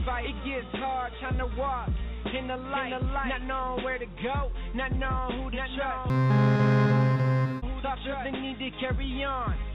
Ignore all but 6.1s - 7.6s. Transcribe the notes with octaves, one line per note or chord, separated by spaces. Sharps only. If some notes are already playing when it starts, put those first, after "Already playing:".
Already playing: C3
G#3
C3
C3
C3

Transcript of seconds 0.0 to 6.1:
fight. It gets hard trying to walk in the light, in the light. not knowing where to go, not knowing who to not trust.